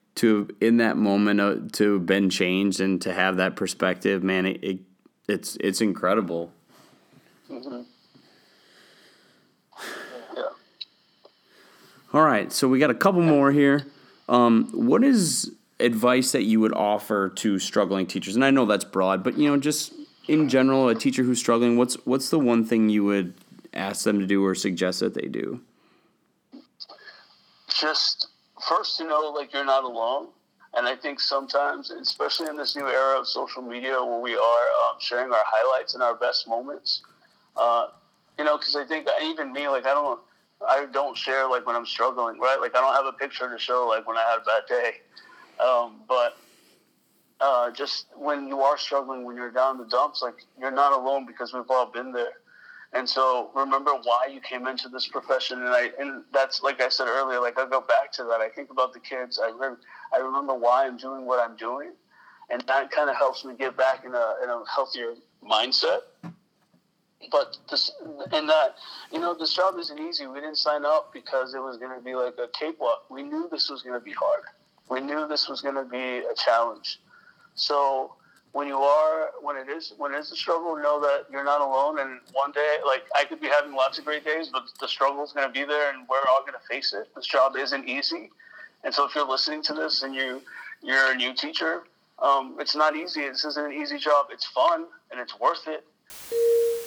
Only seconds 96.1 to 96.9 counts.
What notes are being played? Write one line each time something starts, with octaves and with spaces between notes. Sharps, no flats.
A#4